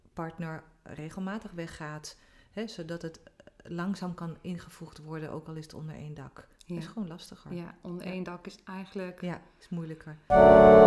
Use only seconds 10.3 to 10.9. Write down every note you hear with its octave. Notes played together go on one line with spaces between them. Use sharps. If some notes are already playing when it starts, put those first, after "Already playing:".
F#2 D3 F#3 A3 D5 F#5